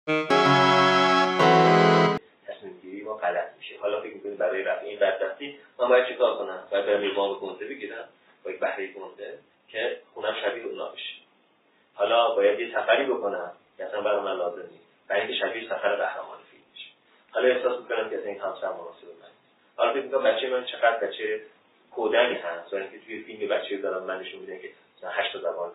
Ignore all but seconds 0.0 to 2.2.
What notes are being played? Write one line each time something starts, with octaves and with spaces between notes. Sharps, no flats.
D#3
F#3 C#4 G#4 E5 G#5
C#3
E3 C4 F#4 A4 B4 C#5
G#3